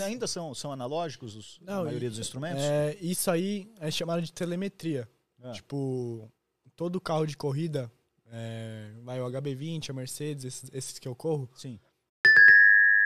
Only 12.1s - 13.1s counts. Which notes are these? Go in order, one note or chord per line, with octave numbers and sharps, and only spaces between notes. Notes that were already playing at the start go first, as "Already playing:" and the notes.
A6
G#6
A#6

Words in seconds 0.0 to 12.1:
Ainda são, são analógicos os, a Não, maioria e- dos instrumentos? É, isso aí é chamado de telemetria. É. Tipo, todo carro de corrida, é, vai o HB20, a Mercedes, esses, esses que eu corro, Sim.